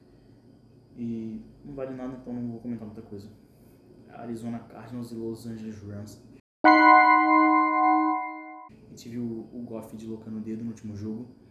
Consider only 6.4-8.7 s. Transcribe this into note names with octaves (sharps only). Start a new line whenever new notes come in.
D#4 F#5 B5 C6 C7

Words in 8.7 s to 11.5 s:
A gente viu o Goff deslocando o dedo no último jogo